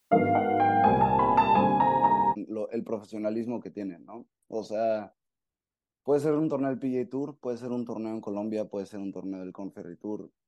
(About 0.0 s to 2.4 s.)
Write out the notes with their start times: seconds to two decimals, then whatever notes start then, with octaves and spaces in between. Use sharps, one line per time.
0.11 G#2 D#3 F#3 B3 D4 F5
0.35 F#5
0.60 G5
0.83 C2 A#2 G3 C4 G#5
1.01 A5
1.19 B5
1.37 A5
1.55 D#2 D3 G3 C4 G#5
1.80 A#5
2.04 A#5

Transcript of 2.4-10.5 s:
el profesionalismo que tiene, ¿no? O sea, puede ser un torneo del PGA Tour, puede ser un torneo en Colombia, puede ser un torneo del Conferry Tour.